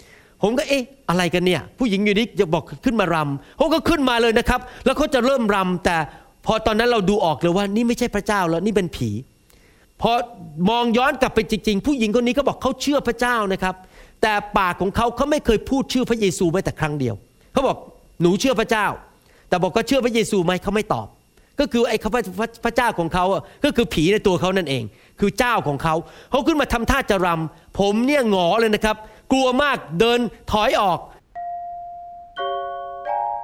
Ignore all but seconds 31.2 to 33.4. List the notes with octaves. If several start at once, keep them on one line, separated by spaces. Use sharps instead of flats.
F5
G4 C#5 F5 C#6 F#6 G7
D5 F5 G5 G#5 A#5